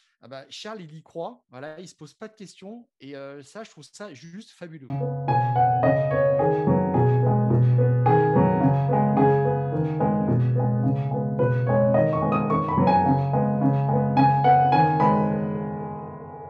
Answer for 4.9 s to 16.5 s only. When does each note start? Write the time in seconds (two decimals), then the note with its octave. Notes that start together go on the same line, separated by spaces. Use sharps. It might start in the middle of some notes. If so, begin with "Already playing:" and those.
Already playing: C#3
5.00 B3
5.27 B2 G#5
5.55 B3 F#5
5.83 C#3 D#5
6.11 B3 C#5
6.39 D#3 G#4
6.67 F#3 B3
6.94 B2 G#4
7.23 G#3 B3
7.50 B2
7.78 B3
8.06 D#3 G#4
8.33 F#3 B3
8.60 C#3
8.89 G#3 B3
9.17 C#3 G#4
9.45 B3
9.72 D#3
10.00 G#3 B3
10.28 B2
10.56 G#3 B3
10.83 C#3
11.11 G#3 B3
11.39 B2 B4
11.66 G#3 B3 C#5
11.94 D#3 D#5
12.13 C#6
12.22 G#3 B3
12.32 D#6
12.50 D#3 C#6
12.68 B5
12.77 F#3 B3
12.87 G#5
13.06 C#3
13.33 G#3 B3
13.61 C#3
13.88 G#3 B3
14.16 C#3 G#5
14.44 B3 F#5
14.72 D#3 G#5
15.00 G#3 B3 B5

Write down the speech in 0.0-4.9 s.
ah bah, Charles, il y croit, voilà, il ne se pose pas de questions, et euh, ça, je trouve ça juste fabuleux.